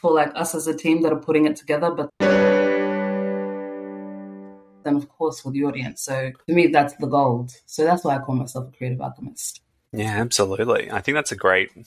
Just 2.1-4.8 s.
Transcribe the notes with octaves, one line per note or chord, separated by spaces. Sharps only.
G3 D4 B4 C#5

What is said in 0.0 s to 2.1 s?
for like us as a team that are putting it together, but